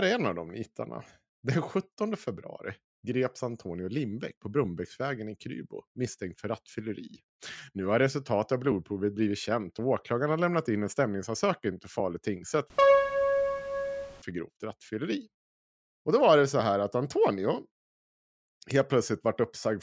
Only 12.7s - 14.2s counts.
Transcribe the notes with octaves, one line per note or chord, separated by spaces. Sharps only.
C#5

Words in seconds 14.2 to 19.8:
för grovt rattfylleri. Och då var det så här att Antonio helt plötsligt varit uppsagd